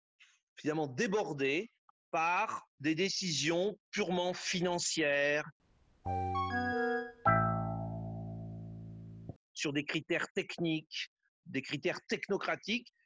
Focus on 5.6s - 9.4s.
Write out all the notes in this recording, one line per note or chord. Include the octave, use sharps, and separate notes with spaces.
F#2 G5
C#6
B3 G#6
A#4
A1 E5 G5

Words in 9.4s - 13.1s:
sur des critères techniques, des critères technocratiques,